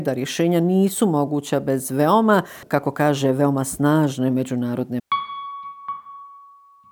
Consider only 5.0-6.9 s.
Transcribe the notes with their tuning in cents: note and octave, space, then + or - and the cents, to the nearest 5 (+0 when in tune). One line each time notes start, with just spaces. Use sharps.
C#6 +20
C#6 +20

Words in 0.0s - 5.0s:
da rješenja nisu moguća bez veoma, kako kaže, veoma snažne međunarodne